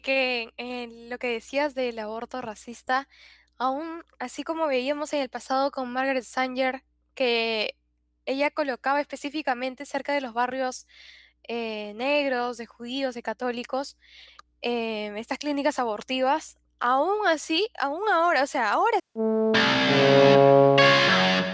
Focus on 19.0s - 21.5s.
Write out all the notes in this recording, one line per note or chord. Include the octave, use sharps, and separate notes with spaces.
A3
C2
C#3
F4 C#5
F#2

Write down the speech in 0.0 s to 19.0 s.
que lo que decías del aborto racista, aún así como veíamos en el pasado con Margaret Sanger, que ella colocaba específicamente cerca de los barrios eh, negros, de judíos, de católicos, estas clínicas abortivas, aún así, aún ahora, o sea, ahora